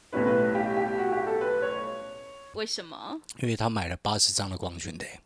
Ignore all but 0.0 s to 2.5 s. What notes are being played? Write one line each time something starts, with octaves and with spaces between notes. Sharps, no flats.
B1 A2 G3 C#4 E4 B4
B4
G4
G4
F#4
G4
A4
B4
C#5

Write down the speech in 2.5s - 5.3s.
为什么？因为他买了八十张的光群的，